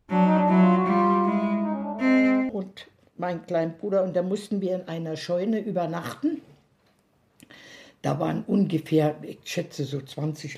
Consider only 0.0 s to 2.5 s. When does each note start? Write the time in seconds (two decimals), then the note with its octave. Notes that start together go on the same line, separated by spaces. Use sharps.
0.10 F#3 D4
0.24 D#4
0.35 D4
0.48 F#3 E4
0.61 F4
0.74 F#4
0.86 G3 F4
1.25 G#3 E4
1.62 D#4
1.72 C#4
1.82 D4
1.90 A3
2.00 G#3 C4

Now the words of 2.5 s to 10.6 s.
und mein kleinen Bruder und da mussten wir in einer Scheune übernachten. Da waren ungefähr, ich schätze, so 20